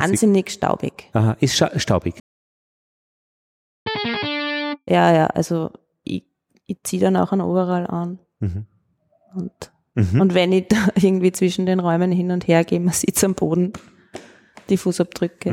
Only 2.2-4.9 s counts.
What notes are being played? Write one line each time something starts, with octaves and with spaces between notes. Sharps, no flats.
A4
G#4
A#3
G#4
D4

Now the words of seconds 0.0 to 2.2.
wahnsinnig staubig. Aha, ist staubig.